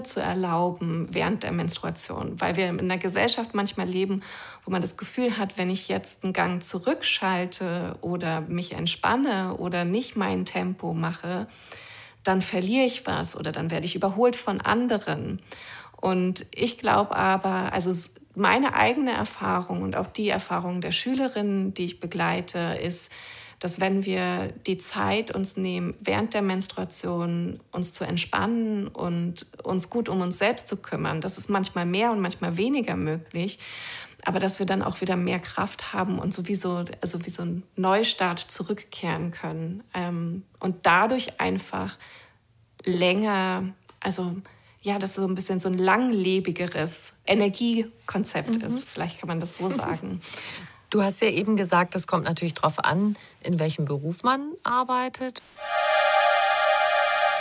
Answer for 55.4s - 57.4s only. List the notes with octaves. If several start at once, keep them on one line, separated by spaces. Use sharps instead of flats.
D5 D#5 F5 G5 G#5